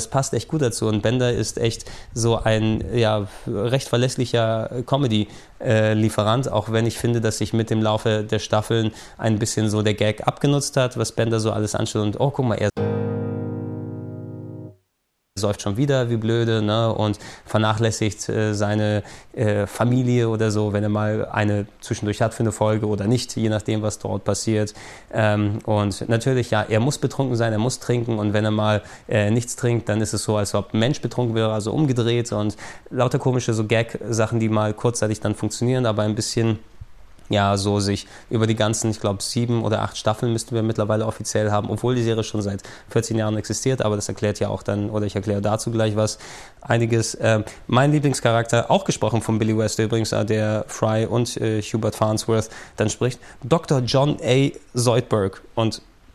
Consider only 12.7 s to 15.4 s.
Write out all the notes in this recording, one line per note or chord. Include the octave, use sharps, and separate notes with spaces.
G#2 B2 D#3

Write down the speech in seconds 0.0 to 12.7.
es passt echt gut dazu. Und Bender ist echt so ein ja, recht verlässlicher Comedy-Lieferant, auch wenn ich finde, dass sich mit dem Laufe der Staffeln ein bisschen so der Gag abgenutzt hat, was Bender so alles anstellt. Und oh, guck mal, er